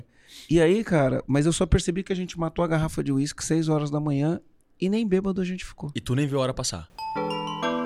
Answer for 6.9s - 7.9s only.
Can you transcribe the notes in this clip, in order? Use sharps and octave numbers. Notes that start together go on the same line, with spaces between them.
A5
E3 G#3 D4 G#4 B4
B5
C6
B3 E4 B4 D5 D6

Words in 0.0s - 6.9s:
É. E aí, cara, mas eu só percebi que a gente matou a garrafa de uísque 6 horas da manhã e nem bêbado a gente ficou. E tu nem viu a hora passar.